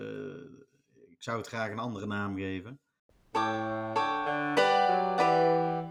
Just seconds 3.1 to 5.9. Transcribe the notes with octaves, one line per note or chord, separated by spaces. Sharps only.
A2 A4 C#5 G5 D6
D3 A4 C#5 G5 D6
D3
G3 G4 B4 D5 F#5
F#3
E3 G4 B4 D5 F#5